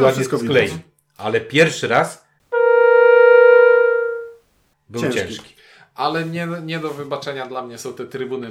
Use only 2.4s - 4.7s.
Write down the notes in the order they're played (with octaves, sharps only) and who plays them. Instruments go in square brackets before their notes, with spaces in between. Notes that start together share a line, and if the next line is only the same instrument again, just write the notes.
[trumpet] A#4 [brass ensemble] B4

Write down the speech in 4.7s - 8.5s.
był ciężki. Ciężki. Ale nie, nie do wybaczenia dla mnie są te trybuny,